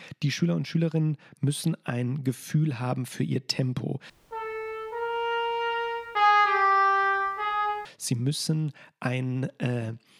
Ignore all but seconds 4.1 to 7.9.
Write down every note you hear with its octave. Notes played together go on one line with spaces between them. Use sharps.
A4
A#4
G#4
G4
G#4